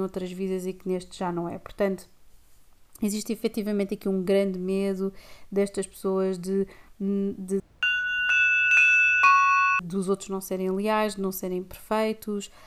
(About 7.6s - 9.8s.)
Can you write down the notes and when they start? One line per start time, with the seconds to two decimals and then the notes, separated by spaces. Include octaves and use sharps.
7.83 F#6 F7
8.29 F#6 E7
8.71 E7
8.77 F#6 D#7
9.23 C#6 D#7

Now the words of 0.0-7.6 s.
noutras vidas e que neste já não é. Portanto, existe efetivamente aqui um grande medo destas pessoas de, de